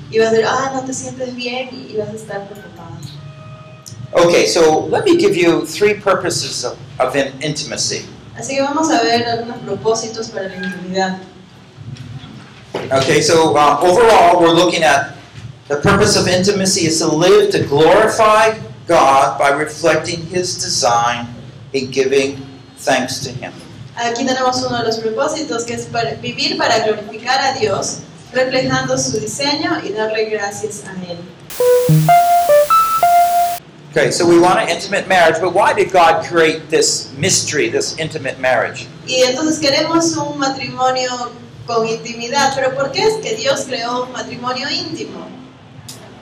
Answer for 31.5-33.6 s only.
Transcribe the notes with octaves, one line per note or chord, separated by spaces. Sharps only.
B4
D#3
F5
D5
E6
F5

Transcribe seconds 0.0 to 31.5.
y vas a decir, ah, no te sientes bien y vas a estar preocupada. Okay, so let me give you three purposes of, of in- intimacy. Así que vamos a ver algunos propósitos para la intimidad. Okay, so um, overall, we're looking at the purpose of intimacy is to live to glorify God by reflecting His design in giving thanks to Him. Aquí tenemos uno de los propósitos que es para vivir para glorificar a Dios, reflejando su diseño y darle gracias a Él.